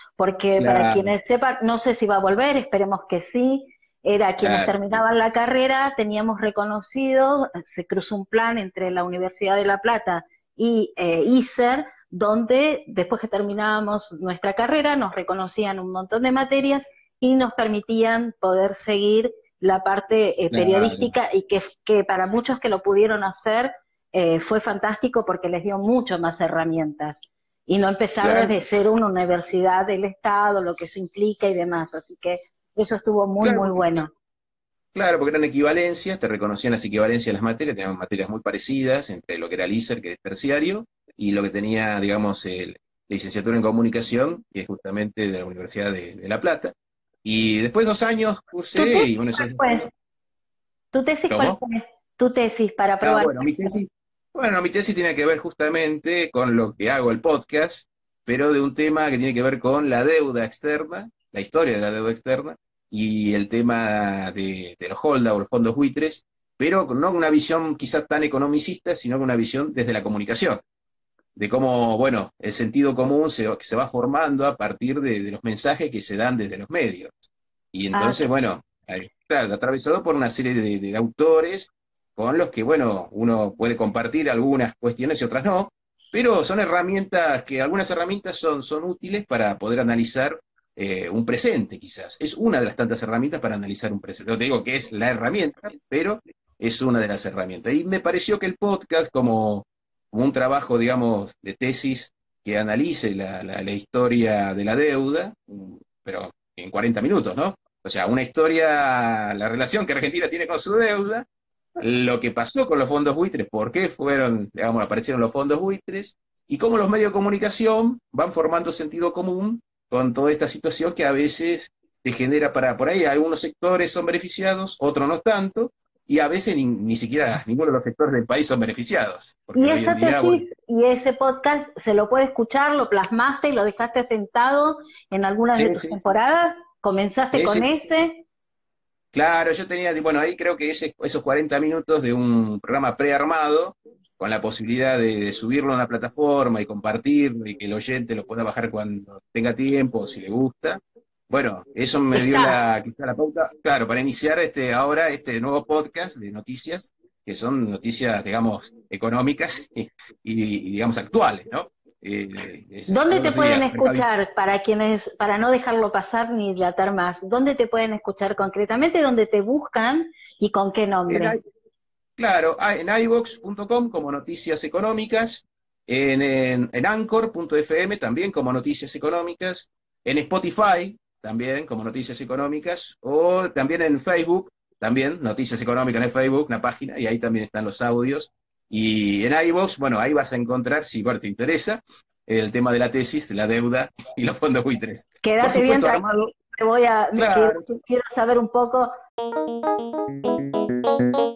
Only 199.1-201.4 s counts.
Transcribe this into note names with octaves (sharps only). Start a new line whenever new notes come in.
A#3
D#4 A#4
A#3
D#4 G#4
A#3
D#4 G#4
C#3
G#3 B3 E4
C#3
G#3 B3 E4
B2
A#3 C#4
B2
A#3 C#4